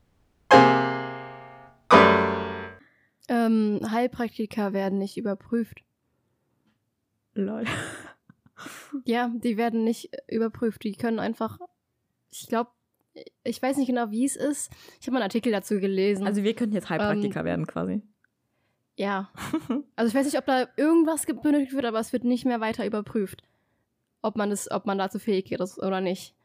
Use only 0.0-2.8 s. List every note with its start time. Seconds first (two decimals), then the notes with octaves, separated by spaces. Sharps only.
0.51 C3 A#3 G#4 C5 G#5 C6
1.91 F#2 G3 A3 B4 D6 D#6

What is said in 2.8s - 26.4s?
Ähm, Heilpraktiker werden nicht überprüft. Lol. Ja, die werden nicht überprüft. Die können einfach, ich glaube, ich weiß nicht genau, wie es ist. Ich habe mal einen Artikel dazu gelesen. Also wir könnten jetzt Heilpraktiker werden quasi. ja. Also ich weiß nicht, ob da irgendwas ge- benötigt wird, aber es wird nicht mehr weiter überprüft. Ob man das, ob man dazu fähig ist oder nicht.